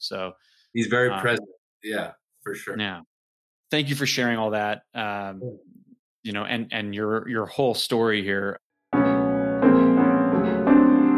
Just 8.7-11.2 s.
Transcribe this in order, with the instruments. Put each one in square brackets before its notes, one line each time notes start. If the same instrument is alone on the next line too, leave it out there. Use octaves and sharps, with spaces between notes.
[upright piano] C#2 B2 F#3 A3 B3 C#4
A#2 F3 G#3 A#3 C4
B3 C#4
D#2 C#3 F#3 A3
C4 D4